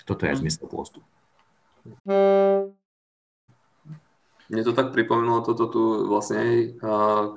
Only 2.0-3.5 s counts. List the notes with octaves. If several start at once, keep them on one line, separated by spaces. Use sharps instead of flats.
G3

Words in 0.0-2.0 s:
toto je aj mhm. zmysel pôstu.